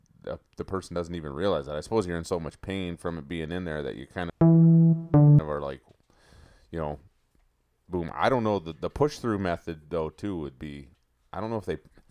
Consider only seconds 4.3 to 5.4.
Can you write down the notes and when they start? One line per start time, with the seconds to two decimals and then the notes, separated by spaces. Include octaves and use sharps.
4.41 E3
5.14 D3